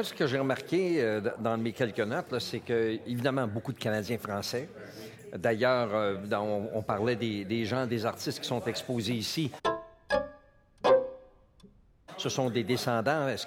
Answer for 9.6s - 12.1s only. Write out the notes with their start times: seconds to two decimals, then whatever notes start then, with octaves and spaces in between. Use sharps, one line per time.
9.65 E4 F4 A4
10.11 C#4 D5 G#5
10.85 B3 C#4 D#4 F#4 G4 C5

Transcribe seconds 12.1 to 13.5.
Ce sont des descendants. Est-ce